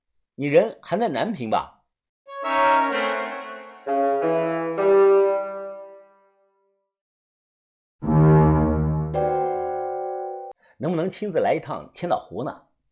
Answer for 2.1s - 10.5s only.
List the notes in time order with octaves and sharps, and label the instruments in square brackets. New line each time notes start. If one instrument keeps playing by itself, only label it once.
[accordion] C#5
[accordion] C#4 A#4 [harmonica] D#4 C#5 E5
[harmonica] A3 C4 [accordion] C#5 F#5
[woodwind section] C#3
E3
G3
[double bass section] D#2
[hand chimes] F#4 B4 C5 D5 F#5 G5